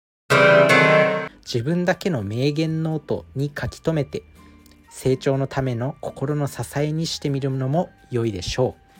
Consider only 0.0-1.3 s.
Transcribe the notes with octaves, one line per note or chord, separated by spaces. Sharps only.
C#3 E3 G3 C4
D#3 F#3 A3 C4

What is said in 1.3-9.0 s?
自分だけの名言ノートに書き留めて成長のための心の支えにしてみるのも良いでしょ